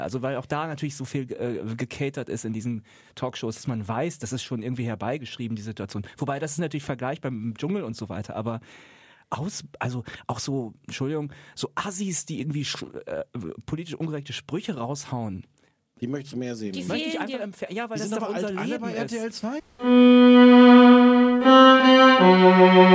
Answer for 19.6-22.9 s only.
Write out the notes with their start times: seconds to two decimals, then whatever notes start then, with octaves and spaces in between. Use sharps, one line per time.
19.83 B3
21.43 C4
21.82 C4
22.21 F#3